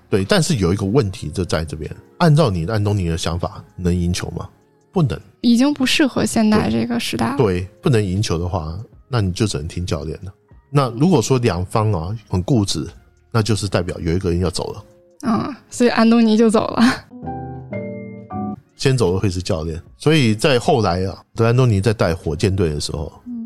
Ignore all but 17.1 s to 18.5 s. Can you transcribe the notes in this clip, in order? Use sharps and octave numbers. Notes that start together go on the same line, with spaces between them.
B3
E2 C3 G5
G2 A#2 A4 D5 C7
G#1 C#2 F#3 F#5 D6